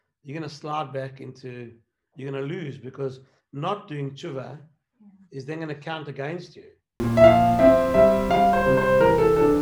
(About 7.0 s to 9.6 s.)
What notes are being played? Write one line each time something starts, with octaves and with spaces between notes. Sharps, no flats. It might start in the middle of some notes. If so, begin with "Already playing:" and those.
Already playing: A#2
E5
F3 F5
C4 E5
G3 E5
G3 F5
C5
C3
C5
E3 A#4
A4
D4 A4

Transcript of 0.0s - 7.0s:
you're going to slide back into, you're going to lose because not doing tshuva yeah. is then going to count against you.